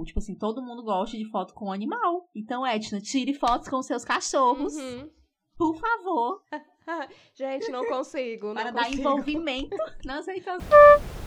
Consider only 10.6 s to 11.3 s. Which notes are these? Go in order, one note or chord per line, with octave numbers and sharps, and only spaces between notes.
D5